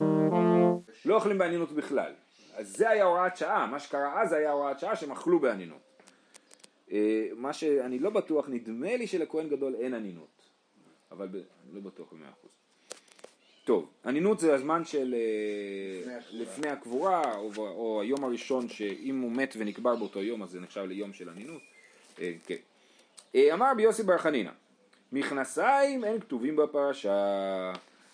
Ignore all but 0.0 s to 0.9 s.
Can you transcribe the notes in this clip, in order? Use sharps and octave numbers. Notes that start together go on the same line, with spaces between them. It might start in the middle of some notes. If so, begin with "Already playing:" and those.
Already playing: D#3 G3
F3 A3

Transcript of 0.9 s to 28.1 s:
לא אוכלים באנינות בכלל. אז זה היה הוראת שעה, מה שקרה אז היה הוראת שעה שהם אכלו באנינות. אה, מה שאני לא בטוח, נדמה לי שלכהן גדול אין אנינות, אבל ב... אני לא בטוח במאה אחוז. טוב, אנינות זה הזמן של אה, לפני הקבורה, או, או היום הראשון שאם הוא מת ונקבר באותו יום אז זה נחשב ליום של אנינות. אה, כן. אמר רבי יוסי בר חנינא, מכנסיים אין כתובים בפרשה.